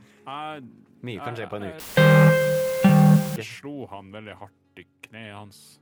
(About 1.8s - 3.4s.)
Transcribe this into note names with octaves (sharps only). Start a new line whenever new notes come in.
D#3 G3 C5
D#3 G3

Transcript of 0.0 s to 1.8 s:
Jeg, Mye kan skje på en uke.